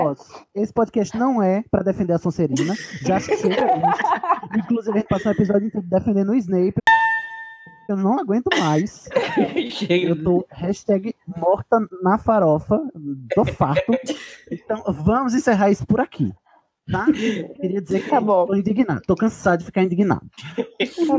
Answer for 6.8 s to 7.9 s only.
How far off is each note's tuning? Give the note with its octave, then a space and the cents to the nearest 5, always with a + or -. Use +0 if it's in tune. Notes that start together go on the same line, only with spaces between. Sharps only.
A5 +35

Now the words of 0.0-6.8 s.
negócio. Esse podcast não é pra defender a Sonserina. Já chega. isso. Inclusive, a gente passou o episódio inteiro defendendo o Snape.